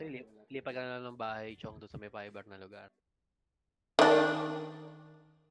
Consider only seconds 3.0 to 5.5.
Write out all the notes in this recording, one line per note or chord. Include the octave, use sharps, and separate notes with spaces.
D#3 D4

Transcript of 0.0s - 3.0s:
li- lipat ka na lang ng bahay, Chong, doon sa may fiber na lugar.